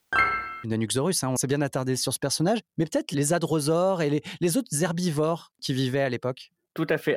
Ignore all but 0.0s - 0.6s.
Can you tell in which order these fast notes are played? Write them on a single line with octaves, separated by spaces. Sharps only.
G6 E6 C7